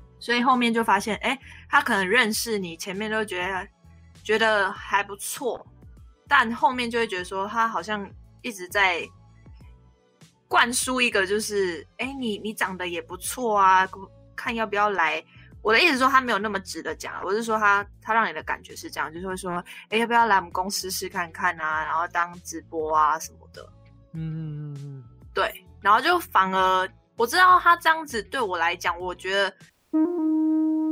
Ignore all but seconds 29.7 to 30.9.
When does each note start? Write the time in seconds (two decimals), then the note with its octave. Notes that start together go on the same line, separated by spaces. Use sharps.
29.93 D#4
30.05 F4
30.18 D#4